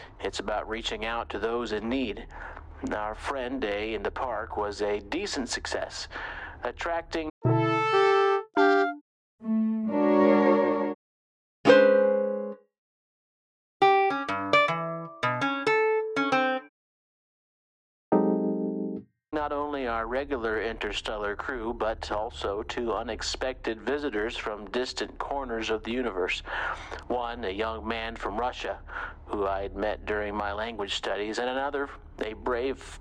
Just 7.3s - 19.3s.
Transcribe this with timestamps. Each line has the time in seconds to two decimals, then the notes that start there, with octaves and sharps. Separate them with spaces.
7.45 B2 D3 E4 A4
7.93 G4
8.57 D4 G4 F5
9.43 A3
9.90 G#3 D4 F#4 A#4 C#5
11.65 G#3 C#4 E4 G4 B4 C5
13.82 G4
14.10 C#4
14.28 G2
14.53 D5
14.68 E3
15.23 B2
15.41 C#4
15.67 A4
16.16 C#4
16.32 C4
18.12 F#3 G#3 C4 D#4 G4 A4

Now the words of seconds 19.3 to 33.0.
not only our regular interstellar crew, but also two unexpected visitors from distant corners of the universe. One, a young man from Russia, who I had met during my language studies, and another, a brave